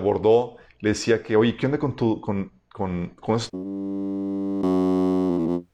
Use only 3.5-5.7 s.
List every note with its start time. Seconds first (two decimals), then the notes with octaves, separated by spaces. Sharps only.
3.53 F#2
3.64 G2
4.63 F#2
5.30 F2
5.38 E2
5.47 F2